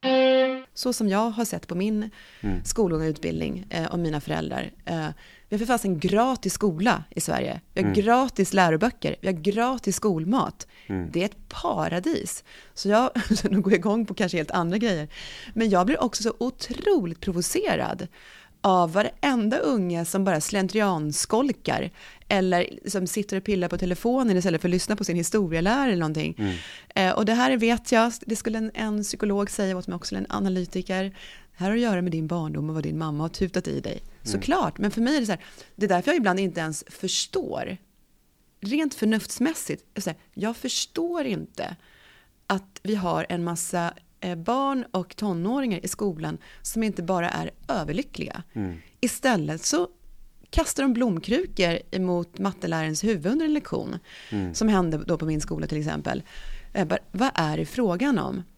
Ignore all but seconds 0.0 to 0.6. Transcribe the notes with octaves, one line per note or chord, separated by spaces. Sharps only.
C4